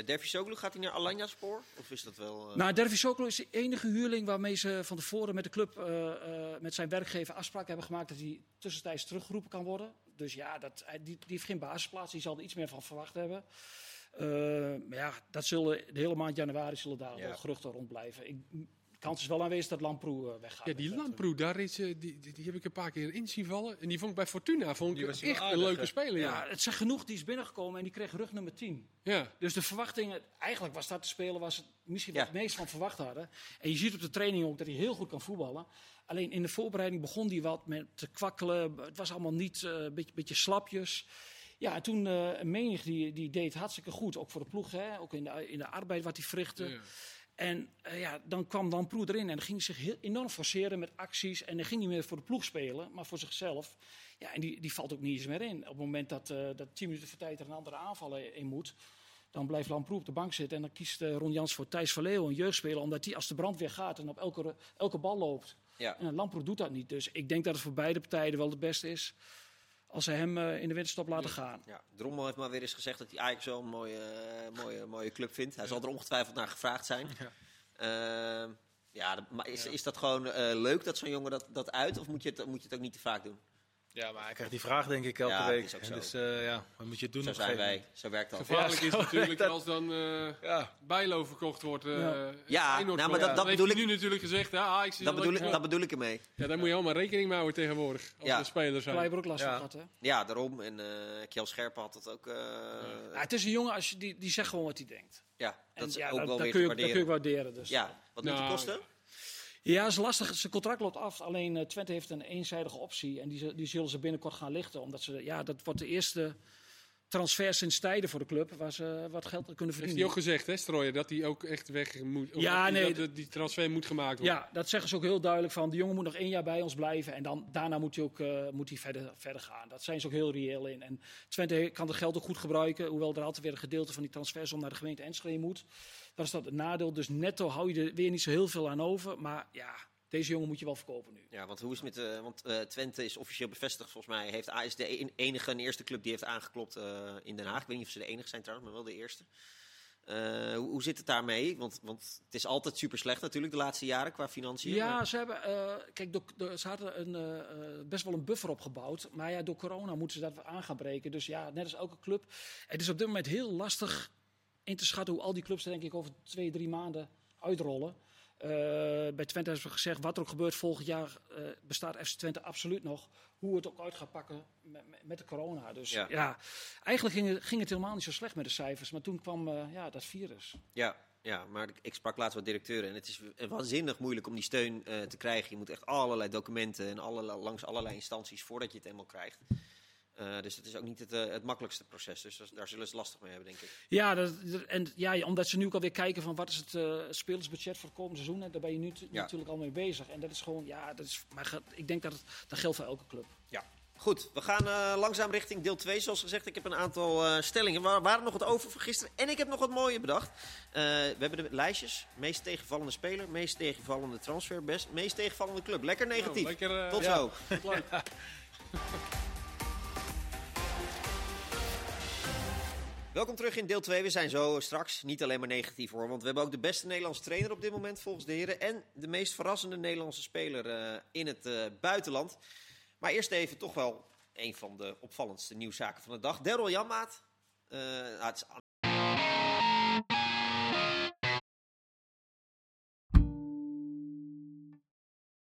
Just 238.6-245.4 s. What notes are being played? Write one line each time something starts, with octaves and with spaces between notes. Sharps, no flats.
A#2 F3
C#3 D#4
A3 A#5
A#3 G#5
F4 D#5
B2
D#3 D4